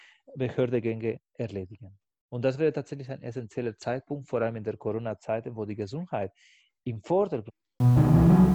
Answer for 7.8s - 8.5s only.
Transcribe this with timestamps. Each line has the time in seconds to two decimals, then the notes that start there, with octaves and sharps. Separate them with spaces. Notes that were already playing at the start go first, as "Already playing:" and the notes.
Already playing: B2
7.96 C#2 D#3
8.14 E3
8.22 C#2
8.30 F#3